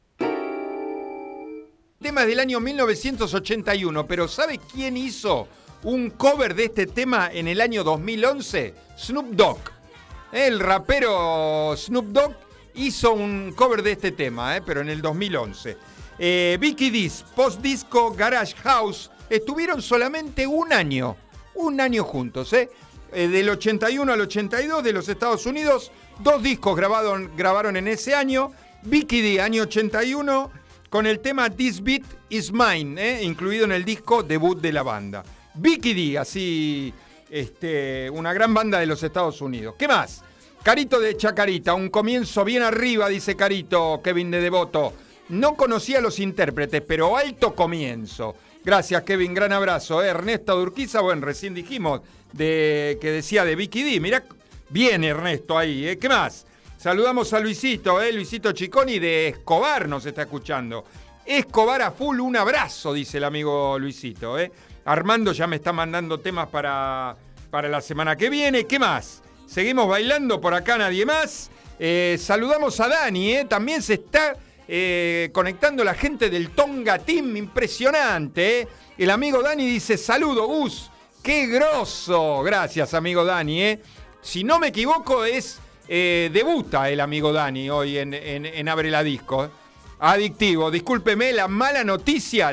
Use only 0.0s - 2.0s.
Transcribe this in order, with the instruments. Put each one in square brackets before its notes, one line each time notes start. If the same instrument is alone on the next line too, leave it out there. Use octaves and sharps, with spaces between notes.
[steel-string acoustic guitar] C#4 G4 [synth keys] D#4 A4 D7 [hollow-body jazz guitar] E4 F#4 A#4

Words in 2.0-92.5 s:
tema es del año 1981, pero ¿sabe quién hizo un cover de este tema en el año 2011? Snoop Dogg. El rapero Snoop Dogg hizo un cover de este tema, eh, pero en el 2011. Eh, Vicky Dis, Post Disco Garage House, estuvieron solamente un año, un año juntos, eh. Eh, del 81 al 82 de los Estados Unidos, dos discos grabaron, grabaron en ese año. Vicky D, año 81, con el tema This Beat Is Mine, eh, incluido en el disco debut de la banda. Vicky D, así, este, una gran banda de los Estados Unidos. ¿Qué más? Carito de Chacarita, un comienzo bien arriba, dice Carito, Kevin de Devoto. No conocía a los intérpretes, pero alto comienzo. Gracias, Kevin, gran abrazo. ¿eh? Ernesto Durquiza, bueno, recién dijimos de, que decía de Vicky D. Mirá, bien Ernesto ahí, ¿eh? ¿Qué más? Saludamos a Luisito, ¿eh? Luisito Chiconi de Escobar nos está escuchando. Escobar a full, un abrazo, dice el amigo Luisito. ¿eh? Armando ya me está mandando temas para, para la semana que viene. ¿Qué más? Seguimos bailando por acá, nadie más. Eh, saludamos a Dani, también se está eh, conectando la gente del Tonga Team, impresionante. El amigo Dani dice, saludo Gus, qué grosso. Gracias, amigo Dani. ¿eh? Si no me equivoco, es eh, debuta el amigo Dani hoy en, en- Abre la Disco. Adictivo, discúlpeme la mala noticia,